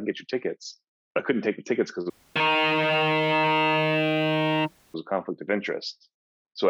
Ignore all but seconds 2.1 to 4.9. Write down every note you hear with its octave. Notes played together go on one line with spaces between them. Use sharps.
D#3 D#4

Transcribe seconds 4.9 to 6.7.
was a conflict of interest. So